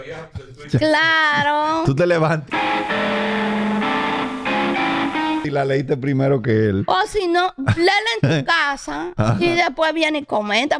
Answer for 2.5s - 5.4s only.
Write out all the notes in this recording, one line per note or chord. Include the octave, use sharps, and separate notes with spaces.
D#4 E4 G#4 C5 G5 G#5
G#3 A4 D5 D#5
C4 D4 A4
G#3 C#4 F4 C5 G#5
C#4 E4 G5
D#4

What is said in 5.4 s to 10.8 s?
y la leíste primero que él. O si no, léela en tu casa y después viene y comenta,